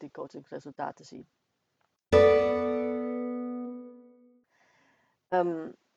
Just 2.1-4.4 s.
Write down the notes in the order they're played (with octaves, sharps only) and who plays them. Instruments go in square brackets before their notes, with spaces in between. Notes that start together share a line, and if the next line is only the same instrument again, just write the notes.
[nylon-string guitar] B3 A4 B4 D5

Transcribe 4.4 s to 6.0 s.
Um,